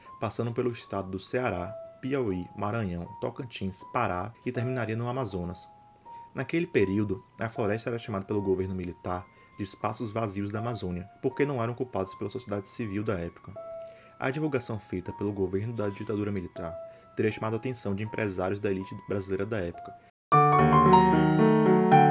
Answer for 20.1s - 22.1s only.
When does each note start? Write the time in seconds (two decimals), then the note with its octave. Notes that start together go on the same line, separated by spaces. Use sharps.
20.32 D3 D6
20.52 C#6
20.59 D#2
20.73 C6
20.86 F#3
20.93 A#5
21.12 D#3
21.39 A3
21.66 F#3
21.91 D3 G5